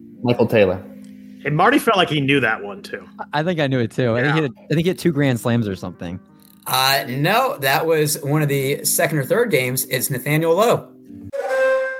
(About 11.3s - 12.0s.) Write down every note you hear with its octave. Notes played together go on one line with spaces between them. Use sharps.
C#5
B4
G5
C5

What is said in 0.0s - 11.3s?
Michael Taylor. And Marty felt like he knew that one too. I think I knew it too. I, think he Yeah. had, I think he had two grand slams or something. Uh, no, that was one of the second or third games. It's Nathaniel Lowe.